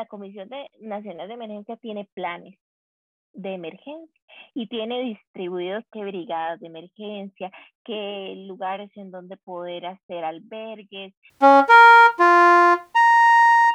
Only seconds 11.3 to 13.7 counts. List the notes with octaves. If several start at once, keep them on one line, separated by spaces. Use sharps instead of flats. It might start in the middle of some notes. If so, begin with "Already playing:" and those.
C#4
A#4
F4
A#5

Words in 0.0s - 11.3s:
La Comisión de, Nacional de Emergencia tiene planes de emergencia y tiene distribuidos qué brigadas de emergencia, qué lugares en donde poder hacer albergues,